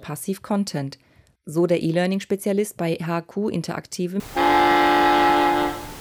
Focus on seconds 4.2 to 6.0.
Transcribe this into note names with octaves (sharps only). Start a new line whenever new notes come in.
D3 F3 G#5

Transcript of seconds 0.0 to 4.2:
passiv Content, so der E-Learning-Spezialist bei HQ Interaktive